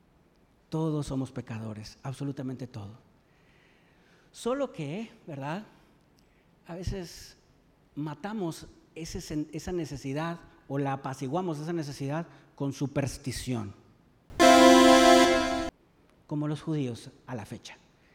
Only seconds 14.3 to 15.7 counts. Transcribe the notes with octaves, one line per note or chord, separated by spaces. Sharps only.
C4 E4 F4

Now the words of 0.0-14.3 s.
Todos somos pecadores, absolutamente todo. Solo que, ¿verdad? A veces matamos esa necesidad o la apaciguamos esa necesidad con superstición,